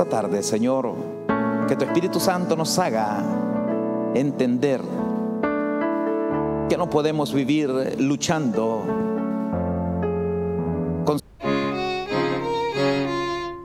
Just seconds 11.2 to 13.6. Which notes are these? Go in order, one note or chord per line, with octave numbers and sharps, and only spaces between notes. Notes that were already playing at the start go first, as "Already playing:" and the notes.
C#3 G#3 C#4 F4
F#4
C#3 F3 C4 D#4 G#4
A#4
C#3 F#3 C#4 G#4
F4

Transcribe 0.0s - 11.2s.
tarde, Señor, que tu Espíritu Santo nos haga entender que no podemos vivir luchando con